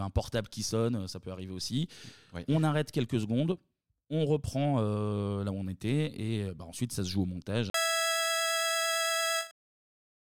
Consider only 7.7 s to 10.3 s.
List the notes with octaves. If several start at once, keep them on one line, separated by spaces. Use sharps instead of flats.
E5 G#6